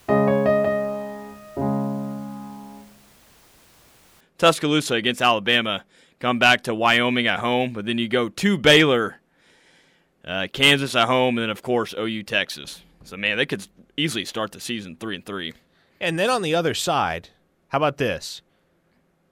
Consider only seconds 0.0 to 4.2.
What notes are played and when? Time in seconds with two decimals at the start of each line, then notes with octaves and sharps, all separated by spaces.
0.08 C#3 G#3 D#5
0.27 C#5
0.46 D#5
0.64 D#5
1.57 C#3 G#3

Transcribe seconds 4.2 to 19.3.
Tuscaloosa against Alabama. Come back to Wyoming at home, but then you go to Baylor, uh, Kansas at home, and then of course OU Texas. So man, they could easily start the season three and three. And then on the other side, how about this?